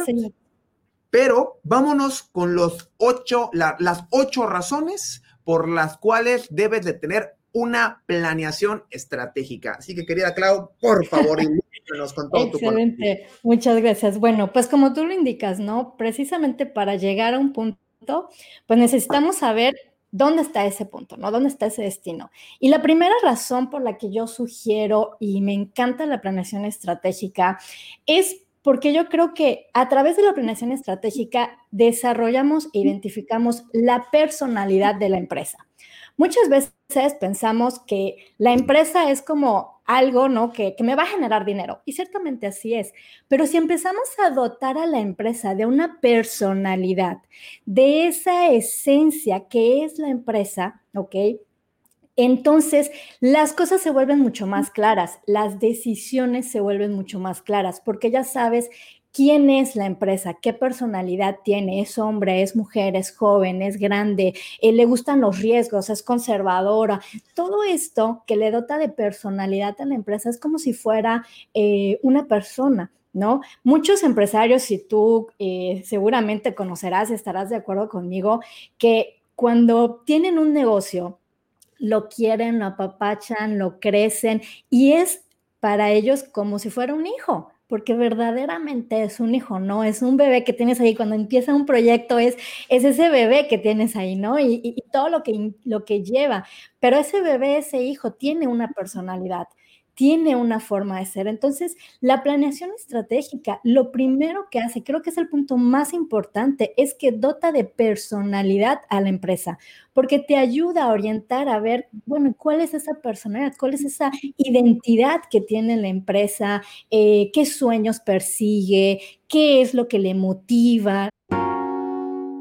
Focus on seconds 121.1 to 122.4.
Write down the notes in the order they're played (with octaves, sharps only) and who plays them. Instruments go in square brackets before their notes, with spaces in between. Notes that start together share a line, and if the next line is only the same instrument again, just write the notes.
[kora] C#4 A#4 [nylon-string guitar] F4 [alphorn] F#4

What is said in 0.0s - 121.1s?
Sí. Pero vámonos con los ocho, las ocho razones por las cuales debes de tener una planeación estratégica. Así que, querida Clau, por favor, Excelente. Muchas gracias. Bueno, pues como tú lo indicas, ¿no? Precisamente para llegar a un punto, pues necesitamos saber dónde está ese punto, ¿no? ¿Dónde está ese destino? Y la primera razón por la que yo sugiero y me encanta la planeación estratégica es porque yo creo que a través de la planeación estratégica desarrollamos e identificamos la personalidad de la empresa. Muchas veces pensamos que la empresa es como algo, ¿no? Que, que, me va a generar dinero. Y ciertamente así es. Pero si empezamos a dotar a la empresa de una personalidad, de esa esencia que es la empresa, ¿ok? entonces las cosas se vuelven mucho más claras, las decisiones se vuelven mucho más claras, porque ya sabes quién es la empresa, qué personalidad tiene, es hombre, es mujer, es joven, es grande, eh, le gustan los riesgos, es conservadora. Todo esto que le dota de personalidad a la empresa es como si fuera eh, una persona. ¿No? Muchos empresarios, si tú eh, seguramente conocerás, estarás de acuerdo conmigo, que cuando tienen un negocio, lo quieren, lo apapachan, lo crecen y es para ellos como si fuera un hijo, porque verdaderamente es un hijo, ¿no? Es un bebé que tienes ahí. Cuando empieza un proyecto es, es ese bebé que tienes ahí, ¿no? Y, todo lo que, lo que lleva. Pero ese bebé, ese hijo, tiene una personalidad tiene una forma de ser. Entonces, la planeación estratégica, lo primero que hace, creo que es el punto más importante, es que dota de personalidad a la empresa, porque te ayuda a orientar a ver, bueno, cuál es esa personalidad, cuál es esa identidad que tiene la empresa, eh, qué sueños persigue, qué es lo que le motiva,